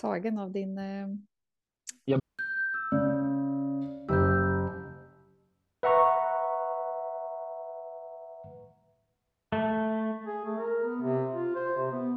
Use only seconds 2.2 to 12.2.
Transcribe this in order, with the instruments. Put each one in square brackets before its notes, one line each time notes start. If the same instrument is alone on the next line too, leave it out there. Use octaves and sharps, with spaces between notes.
[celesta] G6
E6
[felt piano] C#3 [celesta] D5
[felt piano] F#1 G4 [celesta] E6 G6
[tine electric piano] B4 E5 F#5 A#5 C#6
[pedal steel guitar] A3
[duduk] G#4
A3
A#4
B3
C3
F4
C5
C3
B3